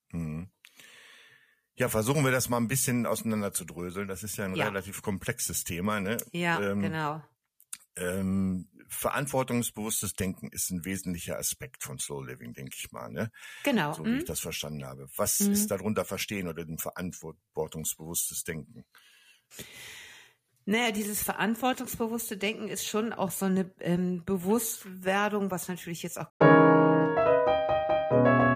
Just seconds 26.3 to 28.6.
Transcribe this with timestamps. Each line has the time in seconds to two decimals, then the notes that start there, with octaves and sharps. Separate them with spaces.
26.40 C#3 E3 G#3 D#4 A#4 C#5
27.17 E5
27.26 B4 D#5
27.47 D#5 G5
27.69 D#5 G5
27.89 D#5 G5
28.11 B2 G#3 C#4 B4 D#5
28.25 C#5 E5
28.39 C#5 E5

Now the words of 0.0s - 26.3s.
Mhm. Ja, versuchen wir das mal ein bisschen auseinander zu dröseln. Das ist ja ein ja. relativ komplexes Thema. Ne? Ja, ähm, genau. Ähm, verantwortungsbewusstes Denken ist ein wesentlicher Aspekt von Slow Living, denke ich mal. Ne? Genau. So wie mhm. ich das verstanden habe. Was mhm. ist darunter verstehen oder ein verantwortungsbewusstes Denken? Naja, dieses verantwortungsbewusste Denken ist schon auch so eine ähm, Bewusstwerdung, was natürlich jetzt auch